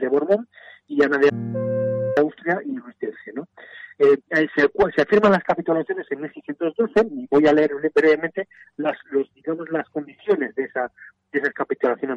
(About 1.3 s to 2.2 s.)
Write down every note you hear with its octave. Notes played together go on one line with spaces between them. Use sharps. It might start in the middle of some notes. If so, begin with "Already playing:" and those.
Already playing: A#2 G3 A#3 F4
C5